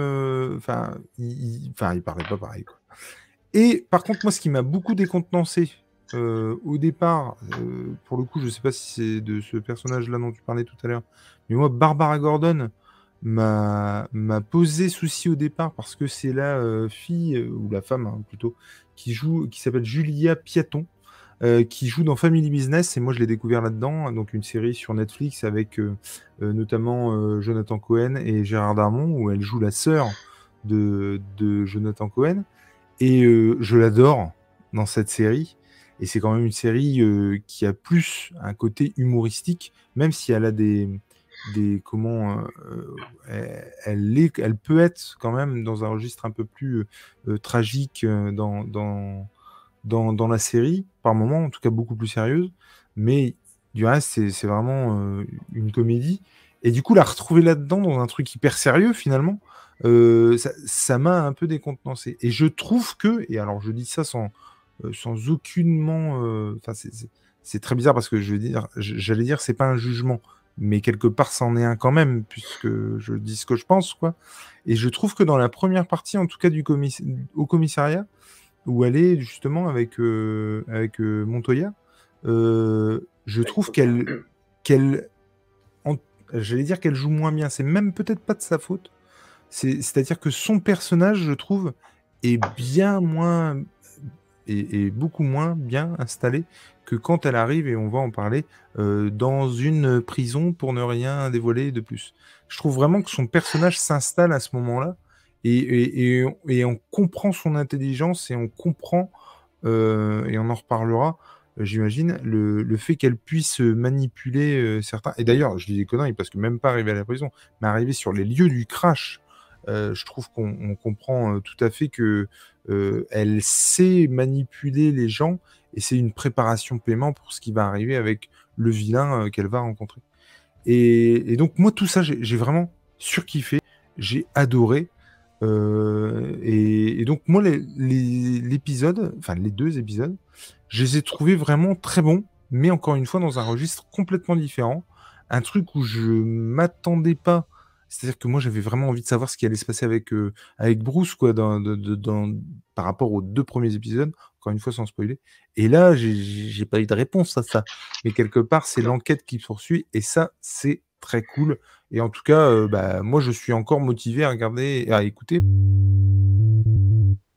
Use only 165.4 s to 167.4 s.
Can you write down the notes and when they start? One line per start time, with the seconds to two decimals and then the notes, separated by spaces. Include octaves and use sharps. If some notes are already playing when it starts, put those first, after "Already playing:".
Already playing: G2
166.39 A2
166.66 A2
166.76 G2
166.91 A2
167.02 G2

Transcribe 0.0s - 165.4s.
Euh, enfin, ils, enfin, ils parlaient pas pareil. Quoi. Et par contre, moi, ce qui m'a beaucoup décontenancé euh, au départ, euh, pour le coup, je sais pas si c'est de ce personnage-là dont tu parlais tout à l'heure, mais moi, Barbara Gordon m'a posé souci au départ parce que c'est la fille ou la femme hein, plutôt qui joue, qui s'appelle Julia Piaton. Euh, qui joue dans Family Business, et moi je l'ai découvert là-dedans, donc une série sur Netflix avec euh, euh, notamment Jonathan Cohen et Gérard Darmon, où elle joue la sœur de, de, Jonathan Cohen, et je l'adore dans cette série, et c'est quand même une série qui a plus un côté humoristique, même si elle a des, des comment elle, est, elle peut être quand même dans un registre un peu plus tragique dans, dans dans, la série, par moment, en tout cas beaucoup plus sérieuse. Mais du reste, c'est vraiment euh, une comédie. Et du coup, la retrouver là-dedans, dans un truc hyper sérieux, finalement, euh, ça m'a un peu décontenancé. Et je trouve que, et alors je dis ça sans, euh, sans aucunement. Enfin, c'est très bizarre parce que je veux dire, j'allais dire, c'est pas un jugement, mais quelque part, c'en est un quand même, puisque je dis ce que je pense, quoi. Et je trouve que dans la première partie, en tout cas du au commissariat, où elle est justement avec, euh, avec euh, Montoya, euh, je trouve qu'elle, qu'elle, j'allais dire qu'elle joue moins bien. C'est même peut-être pas de sa faute. C'est-à-dire que son personnage, je trouve, est bien moins et, beaucoup moins bien installé que quand elle arrive, et on va en parler, dans une prison pour ne rien dévoiler de plus. Je trouve vraiment que son personnage s'installe à ce moment-là et, on comprend son intelligence et on comprend, euh, et on en reparlera, euh, j'imagine, le, fait qu'elle puisse manipuler euh, certains. Et d'ailleurs, je dis des conneries parce que même pas arriver à la prison, mais arriver sur les lieux du crash, je trouve qu'on comprend tout à fait que elle sait manipuler les gens et c'est une préparation paiement pour ce qui va arriver avec le vilain qu'elle va rencontrer. Et, donc moi tout ça j'ai vraiment surkiffé, j'ai adoré. Euh, et, donc moi, l'épisode, enfin les deux épisodes, je les ai trouvés vraiment très bons, mais encore une fois dans un registre complètement différent, un truc où je m'attendais pas. C'est-à-dire que moi j'avais vraiment envie de savoir ce qui allait se passer avec euh, avec Bruce quoi, dans, par rapport aux deux premiers épisodes. Encore une fois sans spoiler. Et là j'ai pas eu de réponse à ça. Mais quelque part c'est l'enquête qui poursuit et ça c'est très cool. Et en tout cas, euh, bah, moi, je suis encore motivé à regarder, à écouter,